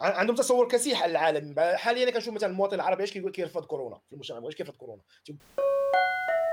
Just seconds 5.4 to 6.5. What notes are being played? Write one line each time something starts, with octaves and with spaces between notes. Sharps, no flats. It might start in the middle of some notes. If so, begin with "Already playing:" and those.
C#5
F#5
E5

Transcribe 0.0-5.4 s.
عندهم تصور كسيح على العالم. حاليا كنشوف مثلا المواطن العربي إيش كيقول كيرفض كورونا في المجتمع؟ إيش كيرفض كورونا؟ تيقول